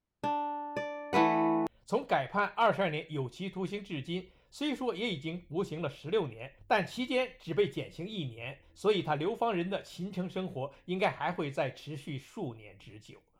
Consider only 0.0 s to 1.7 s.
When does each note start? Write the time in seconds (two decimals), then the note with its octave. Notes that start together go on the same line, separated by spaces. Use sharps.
0.24 D4
0.77 D5
1.13 E3 A3 B4 F#5